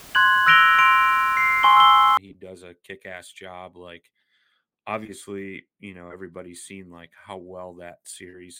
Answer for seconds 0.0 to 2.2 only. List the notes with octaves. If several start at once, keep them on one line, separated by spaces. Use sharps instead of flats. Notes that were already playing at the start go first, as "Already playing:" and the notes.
C6 F#6 G#6 F#7
E6 F#6 A#6 D7 F7 G7
C6 D7 F7
C7
G#5 C6 C#6 G7
E6 G7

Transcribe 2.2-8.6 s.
he does a kick-ass job like obviously you know everybody's seen like how well that series